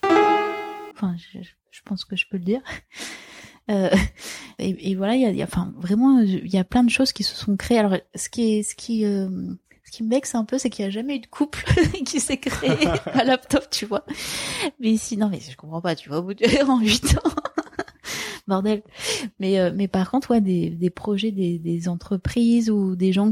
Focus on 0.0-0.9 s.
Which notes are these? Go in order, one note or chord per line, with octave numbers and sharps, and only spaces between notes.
G4
E4
G#4